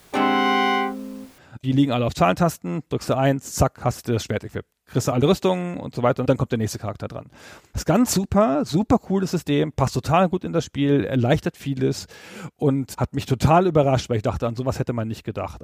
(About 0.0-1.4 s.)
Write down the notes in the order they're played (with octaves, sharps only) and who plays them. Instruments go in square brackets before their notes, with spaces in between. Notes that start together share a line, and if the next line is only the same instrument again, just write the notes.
[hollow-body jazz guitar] G#3 C4 D4 [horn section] G4 F#5 C6